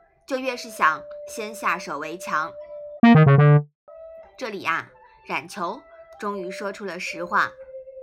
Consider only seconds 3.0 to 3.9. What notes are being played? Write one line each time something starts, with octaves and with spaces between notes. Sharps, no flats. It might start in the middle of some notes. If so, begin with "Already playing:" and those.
A#3
D#3
C#3
D3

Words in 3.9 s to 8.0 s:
这里呀，冉求终于说出了实话：